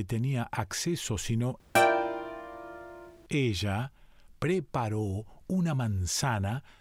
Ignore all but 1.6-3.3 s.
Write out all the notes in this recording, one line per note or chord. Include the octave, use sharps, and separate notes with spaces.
E4 F4 A#4 D5 G5